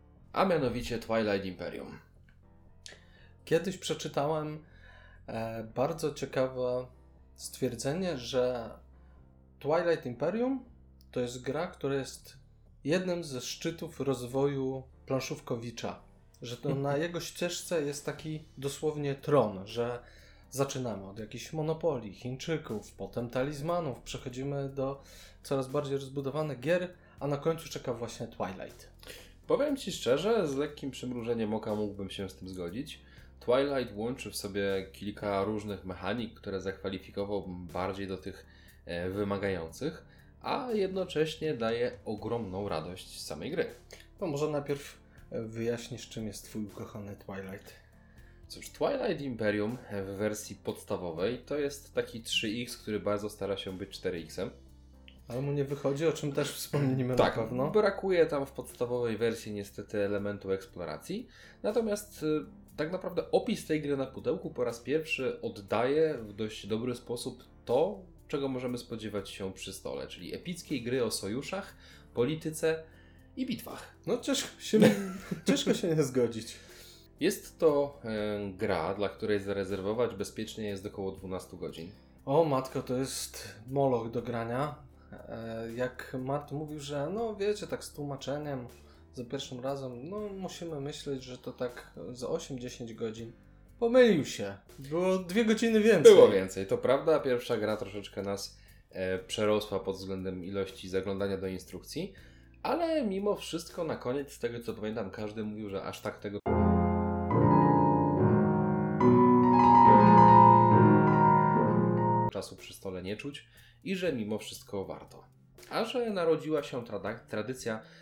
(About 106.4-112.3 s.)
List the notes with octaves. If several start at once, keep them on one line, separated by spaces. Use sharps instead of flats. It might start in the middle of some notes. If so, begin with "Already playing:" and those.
F2 F3 G#3 F5
F#2 D3 F3 G#3 B5
A#5
G#5
A#5
G#2 D#3 F#3
B2 F#3 B5
A#5
G#5
B5
A#5
B5
A#2 F3 G#3 A#5
G#5
A#5
B5
A#5
G#2 D#3 F#3
B5
A#5
A#2 F3 G#3
A#5